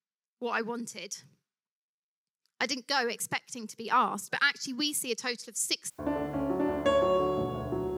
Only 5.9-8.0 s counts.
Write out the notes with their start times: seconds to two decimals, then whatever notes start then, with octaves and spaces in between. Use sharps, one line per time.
5.98 D2
6.06 D4
6.15 D3
6.33 D2 C#4
6.50 F#3
6.60 D4
6.68 D2
6.84 D2 C#5
7.02 F#3
7.19 D3
7.38 E1
7.54 D2
7.72 F#3